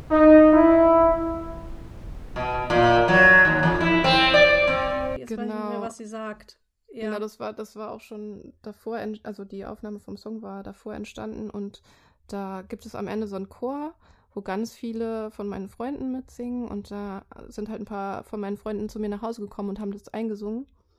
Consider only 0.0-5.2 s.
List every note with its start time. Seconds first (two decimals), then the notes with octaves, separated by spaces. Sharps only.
0.11 D#4
0.53 E4
2.36 B2
2.70 A#2
3.08 F#3
3.45 D#2
3.63 F2
3.80 E4
4.04 C4
4.34 D5
4.68 C4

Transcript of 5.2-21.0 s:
Jetzt genau. weiß ich nicht mehr, genau. was sie sagt. Ja. Genau, das war, das war auch schon davor, also die Aufnahme vom Song war davor entstanden und da gibt es am Ende so einen Chor wo ganz viele von meinen Freunden mitsingen und da sind halt ein paar von meinen Freunden zu mir nach Hause gekommen und haben das eingesungen.